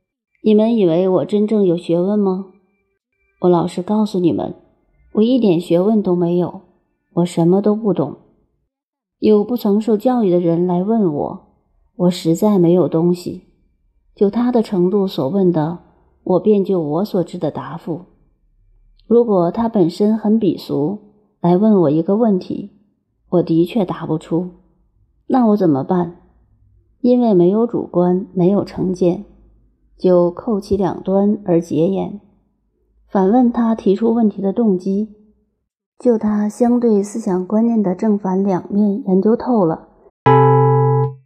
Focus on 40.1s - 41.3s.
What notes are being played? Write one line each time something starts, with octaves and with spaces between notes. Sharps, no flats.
C3 A4 G#5 B5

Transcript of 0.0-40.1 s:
：“你们以为我真正有学问吗？我老实告诉你们，我一点学问都没有，我什么都不懂。有不曾受教育的人来问我，我实在没有东西，就他的程度所问的，我便就我所知的答复。”如果他本身很鄙俗，来问我一个问题，我的确答不出，那我怎么办？因为没有主观，没有成见，就扣其两端而结言，反问他提出问题的动机，就他相对思想观念的正反两面研究透了，